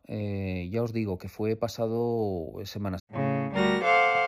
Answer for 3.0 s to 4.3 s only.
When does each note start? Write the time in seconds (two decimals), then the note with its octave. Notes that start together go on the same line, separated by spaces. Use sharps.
3.11 A2 C#3
3.52 D2 G3 F#4 A#4 A#6
3.83 A4 C5 F5 F#5 D6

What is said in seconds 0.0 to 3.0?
eh, ya os digo que fue pasado Semana